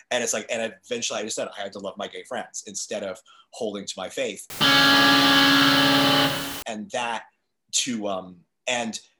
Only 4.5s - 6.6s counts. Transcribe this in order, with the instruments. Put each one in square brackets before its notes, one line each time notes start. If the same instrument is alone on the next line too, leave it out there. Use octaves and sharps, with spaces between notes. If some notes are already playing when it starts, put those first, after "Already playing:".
[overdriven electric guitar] D3 C#4